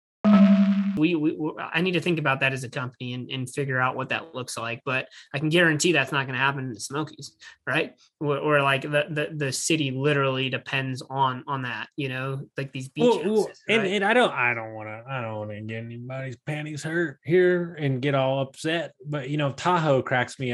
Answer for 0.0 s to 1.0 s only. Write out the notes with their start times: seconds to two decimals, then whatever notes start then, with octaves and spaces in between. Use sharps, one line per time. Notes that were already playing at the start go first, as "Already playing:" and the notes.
0.25 G#3
0.33 G3